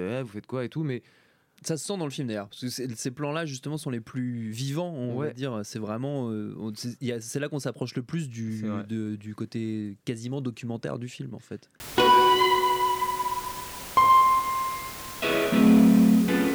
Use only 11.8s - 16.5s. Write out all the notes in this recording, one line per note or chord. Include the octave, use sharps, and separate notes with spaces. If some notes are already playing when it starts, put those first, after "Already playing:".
F#4 B4 B5
C6
E4 G#4 B4 C#5 D#5 E5
F#3 A3 C4 G#4 B4
B3 C#4 F4 A4 B4